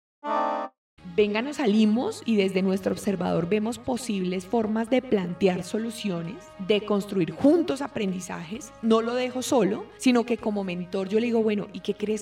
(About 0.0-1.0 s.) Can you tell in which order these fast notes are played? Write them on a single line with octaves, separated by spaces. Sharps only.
D4 A3 D#4 D5 C4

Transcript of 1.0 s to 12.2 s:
venga, nos salimos y desde nuestro observador vemos posibles formas de plantear soluciones, de construir juntos aprendizajes. No lo dejo solo, sino que como mentor yo le digo, bueno, ¿y qué crees